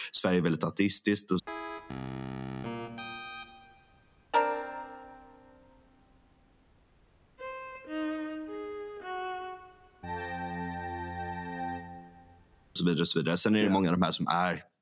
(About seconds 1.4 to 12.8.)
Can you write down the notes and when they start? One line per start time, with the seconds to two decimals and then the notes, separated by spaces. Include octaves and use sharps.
1.47 E4 G#4
1.89 C2
2.64 A#2 A#3
2.98 G5 D#6
4.34 C4 D4 A#4 A5
7.40 C5
7.87 D#4
8.48 G#4
9.03 F#4
10.03 F2 G5 A5 A#6